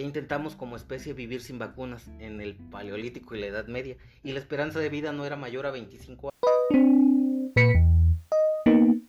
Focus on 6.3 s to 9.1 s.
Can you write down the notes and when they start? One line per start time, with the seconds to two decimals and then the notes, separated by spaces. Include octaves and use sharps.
6.43 B4 D#5
6.71 C4 D4
7.56 A#2 B4 B6 C#7
7.75 E2
8.32 D#5
8.66 A#3 B3 D#4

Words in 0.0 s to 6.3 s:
intentamos como especie vivir sin vacunas en el Paleolítico y la Edad Media y la esperanza de vida no era mayor a 25